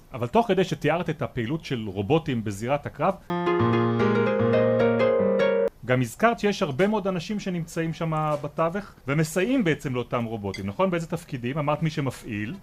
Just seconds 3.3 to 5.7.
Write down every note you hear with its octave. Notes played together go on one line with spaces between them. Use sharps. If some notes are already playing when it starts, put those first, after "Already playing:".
Already playing: F3
F4 G#4
A#2
F4 G#4
G#3 G4 A#4
A#4
G#4 C5
A#2
C5 D#5
A#3 A#4 C#5
G#4 C5
G3
A#4 C#5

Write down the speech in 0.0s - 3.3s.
אבל תוך כדי שתיארת את הפעילות של רובוטים בזירת הקרב,